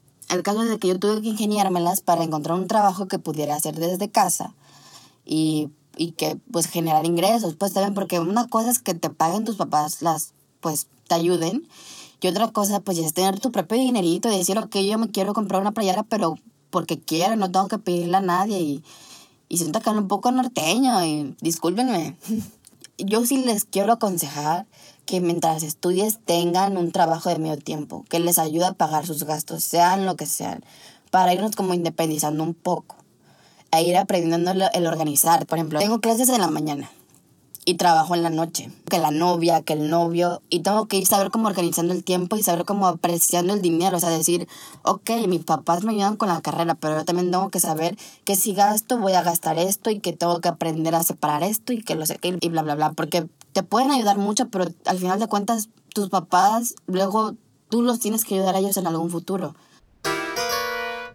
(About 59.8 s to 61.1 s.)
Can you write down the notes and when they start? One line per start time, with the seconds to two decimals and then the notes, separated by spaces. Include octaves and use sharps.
60.05 D#3 G3 A#3 E4 F4 G4
60.37 A#3 B4 F5 C6 D#6
60.49 C#5 D5 F5